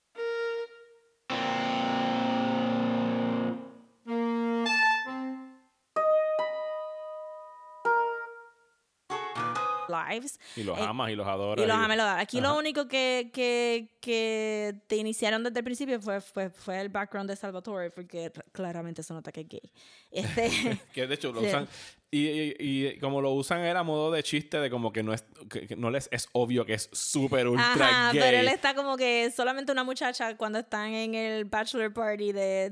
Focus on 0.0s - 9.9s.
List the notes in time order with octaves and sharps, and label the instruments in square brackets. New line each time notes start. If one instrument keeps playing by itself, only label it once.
[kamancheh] A#4
[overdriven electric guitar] A#2 C4
[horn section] A#3
A5
C4
[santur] D#5
B5
A#4
[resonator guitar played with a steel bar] F#4 G#4 A4 [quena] C#6
[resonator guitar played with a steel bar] A#2 D#3 B4 [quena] D6
[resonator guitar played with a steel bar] B4 C5 G#5 [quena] D#6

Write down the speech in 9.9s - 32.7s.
lives. Y los Eh, amas y los adoras. y los amas y los adoras. Aquí Ajá. lo único que, que, que te iniciaron desde el principio fue, fue, fue el background de Salvatore, porque claramente se nota que es gay. Este, Que de hecho lo usan. Y, y- y como lo usan era modo de chiste de como que no es que, que no les es obvio que es súper ultra Ajá, gay. pero él está como que solamente una muchacha cuando están en el bachelor party de,